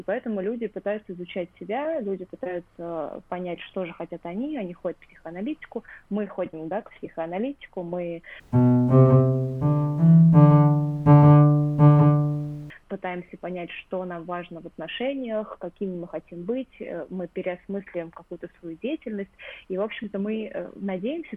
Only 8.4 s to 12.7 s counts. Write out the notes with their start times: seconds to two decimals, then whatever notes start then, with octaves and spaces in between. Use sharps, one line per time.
8.53 B2
8.89 C3
9.61 D3
9.98 E3
10.33 D3
11.06 D3
11.79 D3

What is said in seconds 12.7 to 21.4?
пытаемся понять, что нам важно в отношениях, какими мы хотим быть, э, мы переосмысливаем какую-то свою деятельность, и, в общем-то, мы э, надеемся